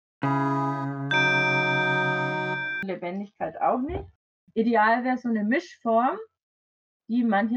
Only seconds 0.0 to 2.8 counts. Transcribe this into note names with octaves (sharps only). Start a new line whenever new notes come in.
C#3 E4 G#4
F#3 D#4 G6 D7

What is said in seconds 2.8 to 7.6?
Lebendigkeit auch nicht. Ideal wäre so eine Mischform, die manche